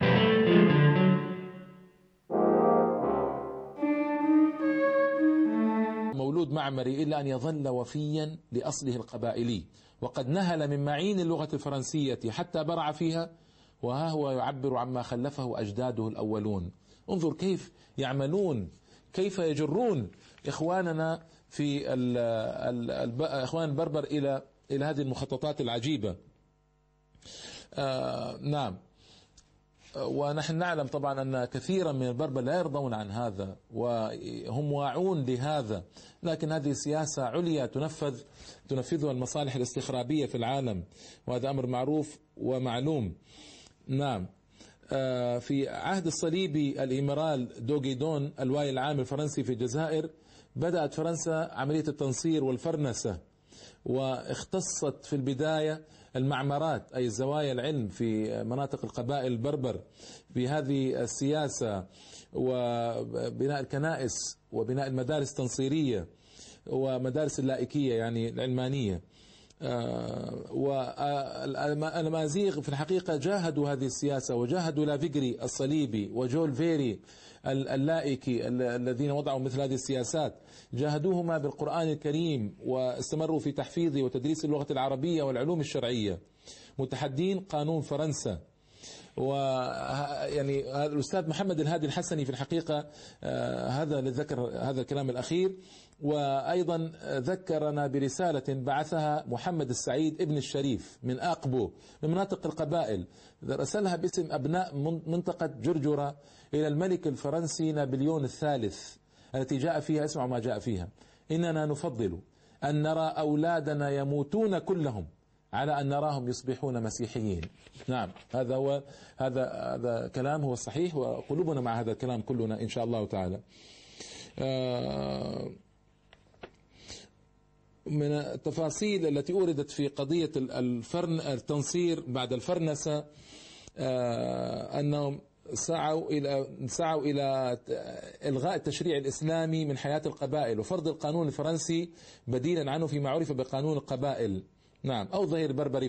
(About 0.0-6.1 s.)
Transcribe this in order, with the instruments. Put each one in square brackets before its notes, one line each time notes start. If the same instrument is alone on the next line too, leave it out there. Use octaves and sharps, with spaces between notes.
[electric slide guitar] F2 B2 G3 G4 B4
A3
F3 G#3
D3
F#3
[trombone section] G#2 F3 G#3 A#3 F4 G4
C#2 C3 B4
[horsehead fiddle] D4
D#4
C#5
D#4
A3